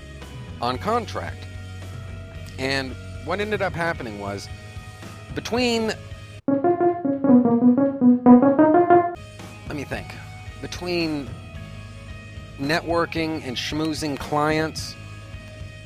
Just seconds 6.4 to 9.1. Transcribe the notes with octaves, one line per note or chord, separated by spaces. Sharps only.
C#4
F4
F4
C#4
C#4
B3
A#3
B3
C#4
B3
B3
C#4
D#4
F4
F4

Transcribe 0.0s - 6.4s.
on contract. And what ended up happening was between